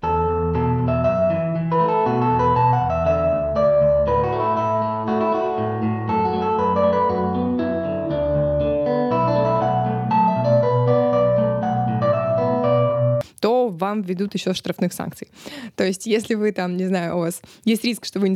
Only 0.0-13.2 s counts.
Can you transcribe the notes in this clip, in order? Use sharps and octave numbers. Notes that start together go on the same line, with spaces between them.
E2 A4
E2
B2 A4
E2
E5
F#2 E5
E3
E3
B4
A3
A4
B2 F#4
A4
E2
B4
B2 A5
F#5
E2
E5
D3 E5
D2
D2 D5
D2
A2 B4
F#4
A3
E4
A2 E4
A3
A3 F#4
E4
A3 F#4
A2
A2
F#2 A4
F#4
A3
A4
F#2 B4
D5
A3
B4
F#2 F#4
B3
F#2 E4
D3
D2 D4
D2
D3
B3
B1 E4
D4
A3
E4
B1 F#5
A3
F#3 A5
E5
B2
D5
B2 B4
B3 D5
B1 D5
A3
B1 F#5
A2
D5
B1 E5
B3
B2 D5
B2